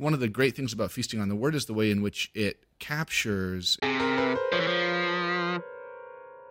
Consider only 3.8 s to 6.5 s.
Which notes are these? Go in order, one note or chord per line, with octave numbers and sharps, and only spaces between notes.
C3 G#4
A#4
B4
C5
F3 C#5
E3
F3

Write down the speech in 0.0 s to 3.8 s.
one of the great things about feasting on the word is the way in which it captures